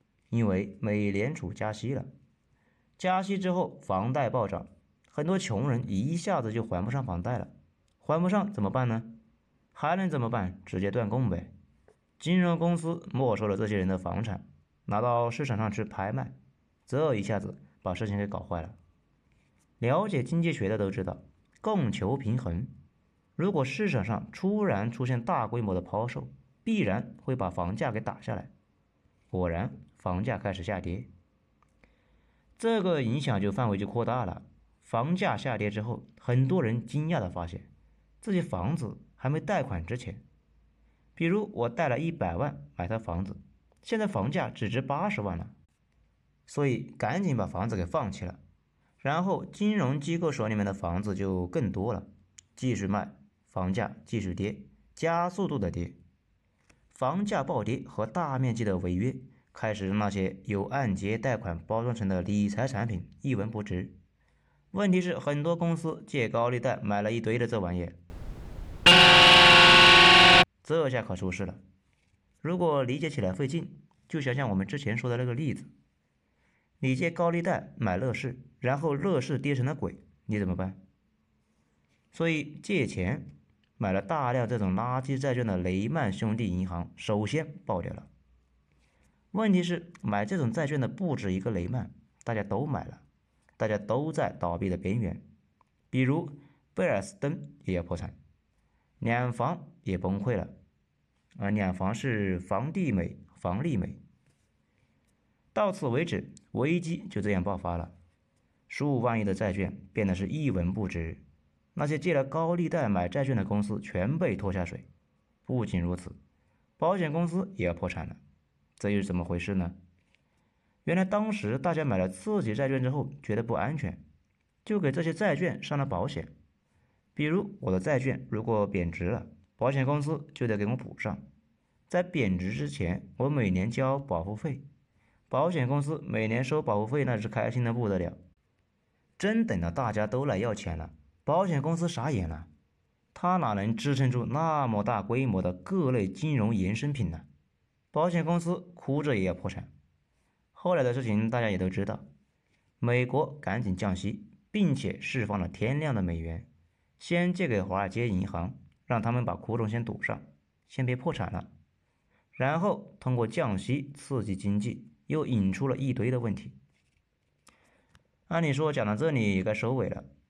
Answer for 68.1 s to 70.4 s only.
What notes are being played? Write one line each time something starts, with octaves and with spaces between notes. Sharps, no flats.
F3 F#4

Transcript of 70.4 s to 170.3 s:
这下可出事了。如果理解起来费劲，就想想我们之前说的那个例子：你借高利贷买乐视，然后乐视跌成了鬼，你怎么办？所以借钱买了大量这种垃圾债券的雷曼兄弟银行首先爆掉了。问题是买这种债券的不止一个雷曼，大家都买了，大家都在倒闭的边缘。比如贝尔斯登也要破产，两房也崩溃了。啊两房是房地美、房利美。到此为止，危机就这样爆发了，数万亿的债券变得是一文不值，那些借了高利贷买债券的公司全被拖下水。不仅如此，保险公司也要破产了。这又是怎么回事呢？原来当时大家买了自己债券之后觉得不安全，就给这些债券上了保险。比如我的债券如果贬值了。保险公司就得给我补上，在贬值之前，我每年交保护费，保险公司每年收保护费那是开心的不得了。真等到大家都来要钱了，保险公司傻眼了，他哪能支撑住那么大规模的各类金融衍生品呢？保险公司哭着也要破产。后来的事情大家也都知道，美国赶紧降息，并且释放了天量的美元，先借给华尔街银行。让他们把窟窿先堵上，先别破产了，然后通过降息刺激经济，又引出了一堆的问题，按理说讲到这里也该收尾了，